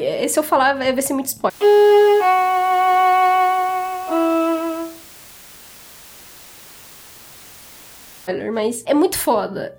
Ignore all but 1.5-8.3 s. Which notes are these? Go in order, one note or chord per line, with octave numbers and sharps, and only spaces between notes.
G#4
F#4
E4